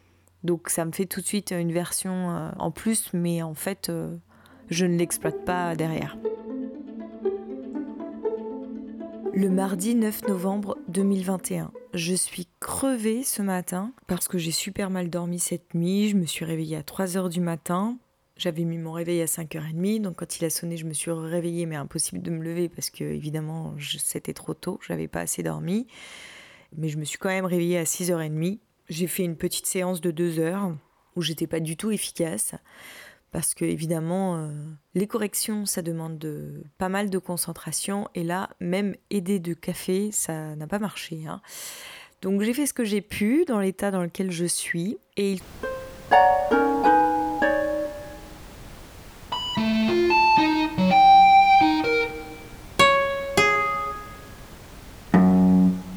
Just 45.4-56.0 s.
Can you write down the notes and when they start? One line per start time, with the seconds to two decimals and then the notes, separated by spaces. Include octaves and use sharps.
45.63 C5
46.11 C#5 D5 F#5 A#5
46.51 C#4 D#4 A#4
46.84 D#4 F#4 B4 G#5
47.42 D#4 C#5 D5
49.32 B5
49.57 A3
49.88 F4
50.10 A5
50.38 D#4
50.78 F#3
50.91 G5
51.61 D#4
51.84 A#4
52.79 C#5
53.37 G#4
55.14 F#2